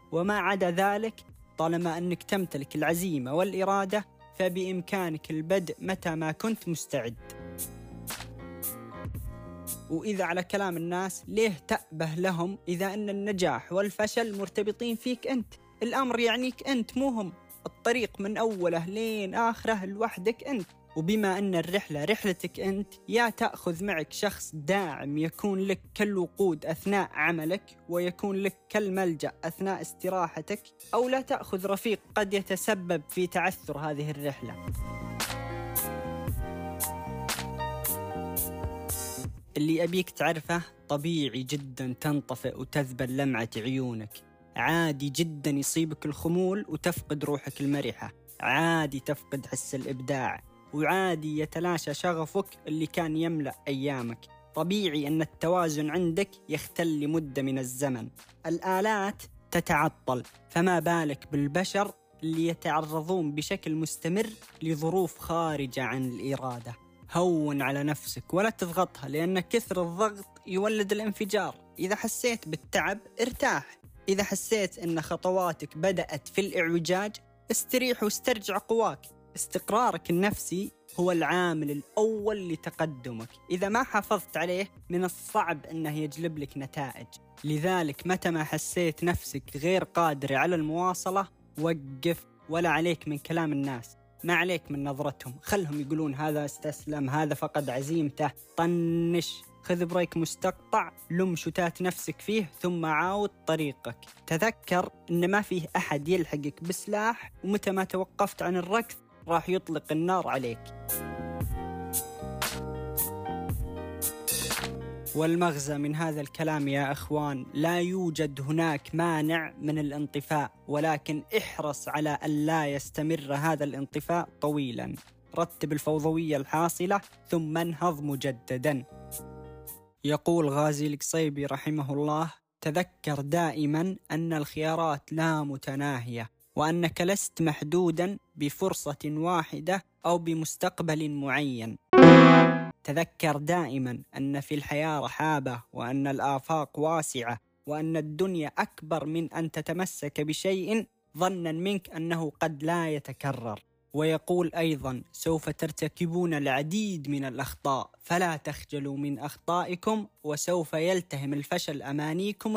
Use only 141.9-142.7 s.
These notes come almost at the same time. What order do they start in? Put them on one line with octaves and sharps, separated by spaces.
F#4 C4 E3 B3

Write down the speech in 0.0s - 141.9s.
وما عدا ذلك طالما أنك تمتلك العزيمة والإرادة فبإمكانك البدء متى ما كنت مستعد. وإذا على كلام الناس ليه تأبه لهم إذا أن النجاح والفشل مرتبطين فيك أنت؟ الأمر يعنيك أنت مو هم. الطريق من أوله لين آخره لوحدك أنت. وبما أن الرحلة رحلتك أنت يا تأخذ معك شخص داعم يكون لك كالوقود أثناء عملك ويكون لك كالملجأ أثناء استراحتك أو لا تأخذ رفيق قد يتسبب في تعثر هذه الرحلة. اللي أبيك تعرفه طبيعي جدا تنطفئ وتذبل لمعة عيونك. عادي جدا يصيبك الخمول وتفقد روحك المرحة. عادي تفقد حس الإبداع. وعادي يتلاشى شغفك اللي كان يملأ أيامك. طبيعي أن التوازن عندك يختل لمدة من الزمن. الآلات تتعطل فما بالك بالبشر اللي يتعرضون بشكل مستمر لظروف خارجة عن الإرادة. هون على نفسك ولا تضغطها لأن كثر الضغط يولد الانفجار. إذا حسيت بالتعب ارتاح. إذا حسيت أن خطواتك بدأت في الإعوجاج استريح واسترجع قواك. استقرارك النفسي هو العامل الأول لتقدمك. إذا ما حافظت عليه من الصعب أنه يجلب لك نتائج. لذلك متى ما حسيت نفسك غير قادر على المواصلة وقف ولا عليك من كلام الناس. ما عليك من نظرتهم. خلهم يقولون هذا استسلم هذا فقد عزيمته. طنش خذ بريك مستقطع لم شتات نفسك فيه ثم عاود طريقك. تذكر إن ما فيه أحد يلحقك بسلاح ومتى ما توقفت عن الركض راح يطلق النار عليك. والمغزى من هذا الكلام يا أخوان لا يوجد هناك مانع من الانطفاء ولكن احرص على أن لا يستمر هذا الانطفاء طويلا. رتب الفوضوية الحاصلة ثم انهض مجددا. يقول غازي القصيبي رحمه الله تذكر دائما أن الخيارات لا متناهية وأنك لست محدودا بفرصة واحدة أو بمستقبل معين.